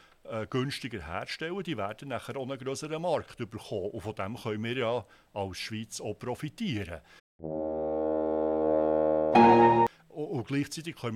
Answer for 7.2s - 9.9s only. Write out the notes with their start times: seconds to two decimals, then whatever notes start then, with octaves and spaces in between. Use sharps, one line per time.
7.42 D#2
9.35 A#2 G#5 A#5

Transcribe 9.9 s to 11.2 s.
Und, gleichzeitig können